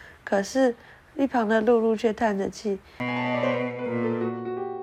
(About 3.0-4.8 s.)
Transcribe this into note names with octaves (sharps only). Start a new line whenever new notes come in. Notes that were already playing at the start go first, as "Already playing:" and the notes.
Already playing: B2 B5
G#5
A5
D#5
D5
C5
B4
B4
A#2 A#4
A4
F#4
F#4
G4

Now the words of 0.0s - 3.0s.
可是，一旁的露露却叹着气